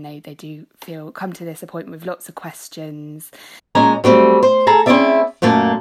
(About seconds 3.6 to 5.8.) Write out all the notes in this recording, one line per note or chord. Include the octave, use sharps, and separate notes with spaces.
A#2 G#3 C#4 G#5 A#5
F#3 G3 A3 C4
C5
G#4 A4 A#5
C4 C#4 E4 G#4 D5 E5
F#2 A#2 A3 A#3 A5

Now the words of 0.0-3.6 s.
They they do feel come to this appointment with lots of questions.